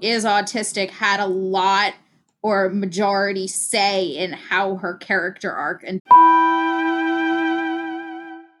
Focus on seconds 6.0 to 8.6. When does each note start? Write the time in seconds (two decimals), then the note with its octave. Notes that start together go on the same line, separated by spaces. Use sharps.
6.11 E4 G5 B5